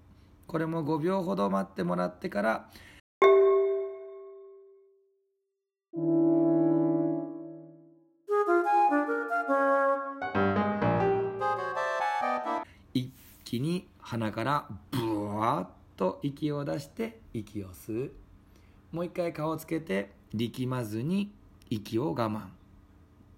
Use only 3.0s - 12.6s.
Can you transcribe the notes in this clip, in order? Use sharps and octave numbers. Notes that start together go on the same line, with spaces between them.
G4 E5
D#3 C#4 D4 E4
G#4
F4
G#5
D4
A#4
F5
C#4
F#5
G2
G#3
A#1
G4
G#4 C5
F#4 C5 C#5
C5 D5 E5 A5
F#5 G#5 A5
B3 D5 D#5 G5
A#3 D4 E4 E5